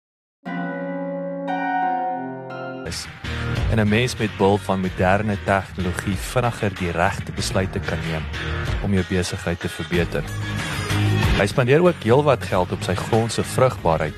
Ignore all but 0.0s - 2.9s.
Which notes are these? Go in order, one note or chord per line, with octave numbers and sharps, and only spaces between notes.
F3 C4 C#4 B4
F#5 G5 A#5
C4 F4
C3
F4 E6 F6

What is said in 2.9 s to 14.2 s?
is en 'n mens met behulp van moderne tegnologie vinniger die regte besluite kan neem om jou besigheid te verbeter. Hy spandeer ook heelwat geld op sy grond se vrugbaarheid